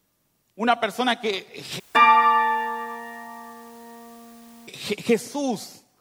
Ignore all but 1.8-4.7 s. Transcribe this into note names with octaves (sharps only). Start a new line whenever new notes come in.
A#3 A5 A#5 D6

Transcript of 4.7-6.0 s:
Jesús,